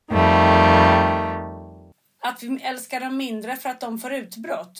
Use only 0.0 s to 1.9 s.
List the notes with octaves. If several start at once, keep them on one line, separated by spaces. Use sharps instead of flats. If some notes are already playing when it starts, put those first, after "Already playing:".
F2 D#3 G3 A3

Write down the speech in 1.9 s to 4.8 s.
att vi älskar dem mindre för att de får utbrott.